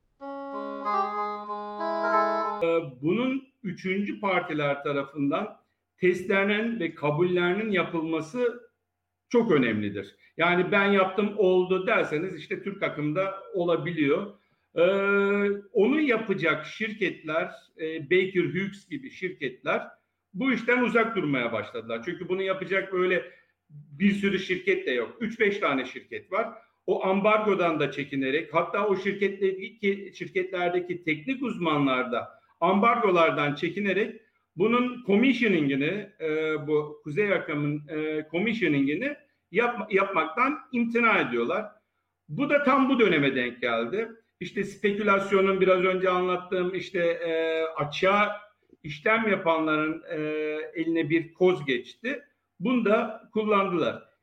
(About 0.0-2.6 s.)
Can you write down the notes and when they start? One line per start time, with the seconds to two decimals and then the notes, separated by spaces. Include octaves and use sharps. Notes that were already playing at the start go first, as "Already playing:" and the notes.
0.21 C#4
0.53 G#3
0.85 G#3 G#4
0.93 G4
1.02 G#4
1.16 G#3
1.48 G#3
1.79 E4
2.03 A#4
2.12 G#3 A4
2.43 G#3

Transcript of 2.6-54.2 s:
bunun üçüncü partiler tarafından testlerinin ve kabullerinin yapılması çok önemlidir. Yani ben yaptım oldu derseniz işte Türk akımda olabiliyor. Ee, onu yapacak şirketler, e, Baker Hughes gibi şirketler bu işten uzak durmaya başladılar. Çünkü bunu yapacak böyle bir sürü şirket de yok. 3-5 tane şirket var. O ambargodan da çekinerek hatta o şirketlerdeki, şirketlerdeki teknik uzmanlar da ambargolardan çekinerek bunun commissioning'ini e, bu Kuzey Akım'ın e, commissioning'ini yap, yapmaktan imtina ediyorlar. Bu da tam bu döneme denk geldi. İşte spekülasyonun biraz önce anlattığım işte e, açığa işlem yapanların e, eline bir koz geçti. Bunu da kullandılar.